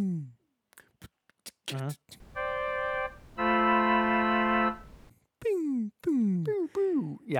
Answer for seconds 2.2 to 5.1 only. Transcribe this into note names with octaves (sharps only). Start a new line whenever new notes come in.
C5 D5 G5
A3 F4 C5 B5 E6